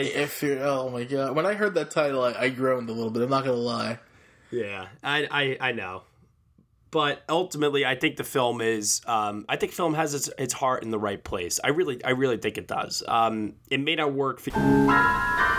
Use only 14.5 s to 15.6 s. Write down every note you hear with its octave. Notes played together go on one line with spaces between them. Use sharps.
C#2 G#3 A5 G6
B5 C6 E6 F6 G#6 A#6
C6 D6 F#6 G6 A6 A#6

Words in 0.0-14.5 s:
if oh my god! When I heard that title, I, I groaned a little bit. I'm not gonna lie. Yeah, I, I I know, but ultimately, I think the film is. Um, I think film has its its heart in the right place. I really, I really think it does. Um, it may not work for